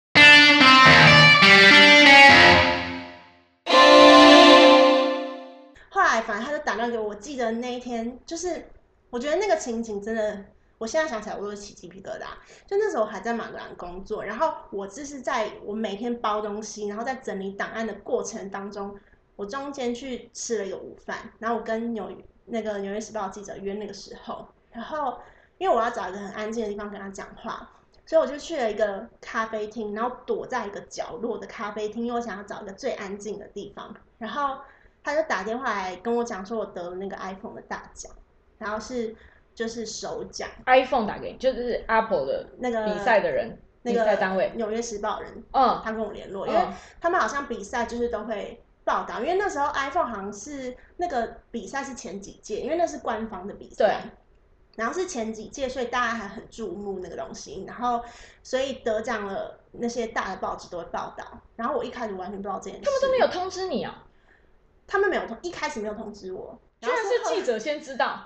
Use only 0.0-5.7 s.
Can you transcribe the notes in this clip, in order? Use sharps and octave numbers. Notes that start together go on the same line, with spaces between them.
D4
C4
D#2
D5
G3
D4
C#4
F2
C4 D4 F4 D5 E5 A5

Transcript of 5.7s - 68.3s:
后来反正他就打电话给我，我记得那一天，就是我觉得那个情景真的，我现在想起来我都起鸡皮疙瘩。就那时候我还在马格兰工作，然后我就是在我每天包东西，然后在整理档案的过程当中，我中间去吃了一个午饭，然后我跟纽那个纽约时报记者约那个时候，然后因为我要找一个很安静的地方跟他讲话。所以我就去了一个咖啡厅，然后躲在一个角落的咖啡厅，因为我想要找一个最安静的地方。然后 他就打电话来跟我讲，说我得了那个 iPhone 的大奖，然后是就是首奖。iPhone 打给你，就是 Apple 的那个比赛的人，那个单位，纽约时报人。嗯，他跟我联络，因为 他们好像比赛就是都会报道，因为那时候 iPhone 好像是那个比赛是前几届，因为那是官方的比赛。对然后是前几届，所以大家还很注目那个东西。然后，所以得奖了，那些大的报纸都会报道。然后我一开始完全不知道这件事，他们都没有通知你啊？他们没有通，一开始没有通知我，居然是记者先知道。